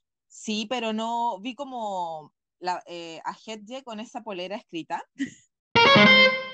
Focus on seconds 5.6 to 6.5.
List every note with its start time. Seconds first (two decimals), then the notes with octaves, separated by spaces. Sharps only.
5.76 A#4
5.86 C#5
5.96 G#3
6.06 C5